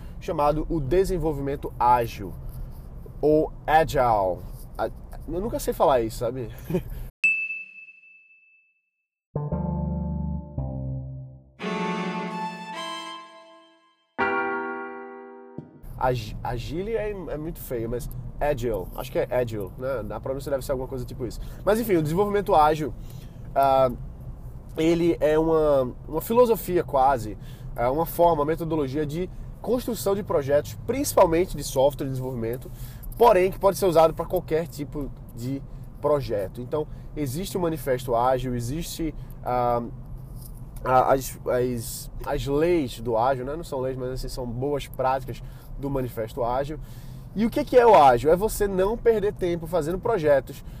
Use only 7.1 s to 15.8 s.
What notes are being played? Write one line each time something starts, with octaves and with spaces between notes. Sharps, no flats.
E7
D3
D2 F3 G3
C2
F3 F#3 G#3 A3 D4
A5
E4 C6
B3 E4 G4 A#5 C#6 F6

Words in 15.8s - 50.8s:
Agile é, é, muito feio, mas agile, acho que é agile, né? Na pronúncia deve ser alguma coisa tipo isso. Mas enfim, o desenvolvimento ágil uh, ele é uma, uma filosofia quase, é uma forma, uma metodologia de construção de projetos, principalmente de software de desenvolvimento, porém que pode ser usado para qualquer tipo de projeto. Então, existe o manifesto ágil, existe ah, as, as, as leis do ágil, né? não são leis, mas assim, são boas práticas do manifesto ágil. E o que é o ágil? É você não perder tempo fazendo projetos